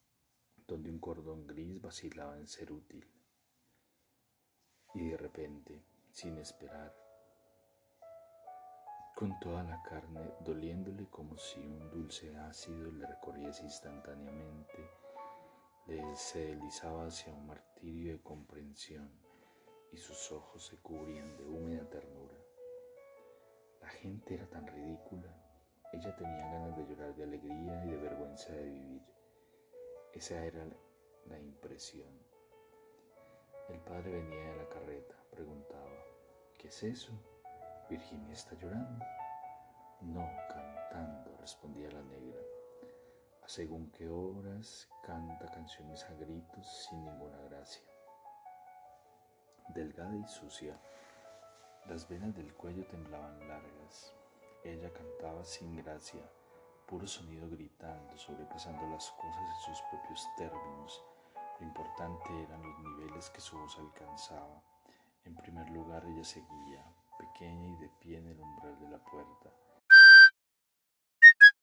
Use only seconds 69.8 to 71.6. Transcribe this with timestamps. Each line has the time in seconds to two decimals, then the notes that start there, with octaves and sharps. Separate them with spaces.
69.91 G6
71.23 A#6
71.41 G#6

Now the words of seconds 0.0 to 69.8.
donde un cordón gris vacilaba en ser útil. Y de repente, sin esperar, con toda la carne, doliéndole como si un dulce ácido le recorriese instantáneamente, le se deslizaba hacia un martirio de comprensión y sus ojos se cubrían de húmeda ternura. La gente era tan ridícula, ella tenía ganas de llorar de alegría y de vergüenza de vivir. Esa era la impresión. El padre venía de la carreta, preguntaba, ¿qué es eso? Virginia está llorando. No, cantando, respondía la negra. A según qué horas canta canciones a gritos sin ninguna gracia. Delgada y sucia, las venas del cuello temblaban largas. Ella cantaba sin gracia, puro sonido gritando, sobrepasando las cosas en sus propios términos. Lo importante eran los niveles que su voz alcanzaba. En primer lugar, ella seguía, pequeña y de pie en el umbral de la puerta.